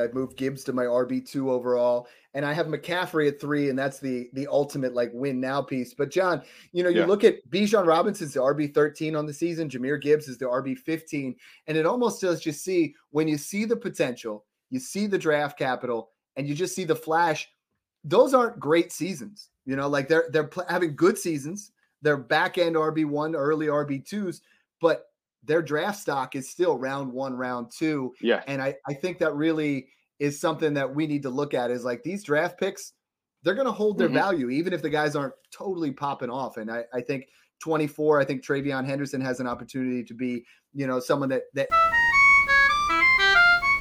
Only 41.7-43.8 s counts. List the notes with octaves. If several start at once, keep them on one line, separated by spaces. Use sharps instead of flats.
E5
A#5
C#6
C#5
D6
E4
C6
G4
F5
C#6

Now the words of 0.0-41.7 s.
I've moved Gibbs to my RB two overall, and I have McCaffrey at three, and that's the the ultimate like win now piece. But John, you know, you yeah. look at Bijan Robinson's the RB thirteen on the season. Jahmyr Gibbs is the RB fifteen, and it almost does just see when you see the potential, you see the draft capital, and you just see the flash. Those aren't great seasons, you know. Like they're they're pl- having good seasons. They're back end RB one, early RB twos, but their draft stock is still round one, round two. Yeah. And I, I think that really is something that we need to look at is like these draft picks, they're going to hold their mm-hmm. value, even if the guys aren't totally popping off. And I, I think 24, I think TreVeyon Henderson has an opportunity to be, you know, someone that, that